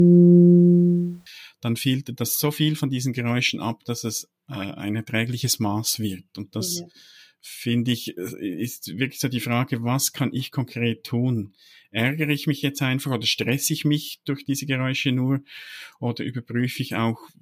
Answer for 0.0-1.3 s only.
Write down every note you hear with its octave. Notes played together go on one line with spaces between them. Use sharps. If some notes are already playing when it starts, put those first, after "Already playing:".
Already playing: F3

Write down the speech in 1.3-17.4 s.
dann filtert das so viel von diesen Geräuschen ab, dass es äh, ein erträgliches Maß wird. Und das ja. Finde ich, äh, ist wirklich so die Frage, was kann ich konkret tun? Ärgere ich mich jetzt einfach oder stresse ich mich durch diese Geräusche nur? Oder überprüfe ich auch,